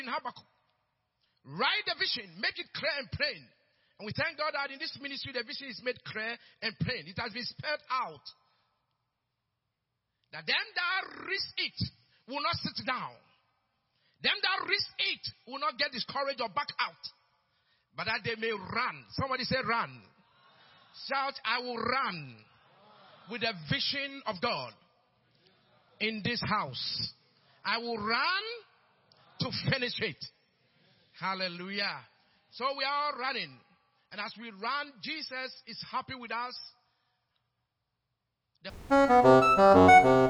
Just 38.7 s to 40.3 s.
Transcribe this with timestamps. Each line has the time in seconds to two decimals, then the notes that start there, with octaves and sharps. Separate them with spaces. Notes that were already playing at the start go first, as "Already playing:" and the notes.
38.91 C#4
39.09 B3
39.24 C3
39.42 E6
39.57 G3
39.74 F#2
39.88 F#5
40.03 C3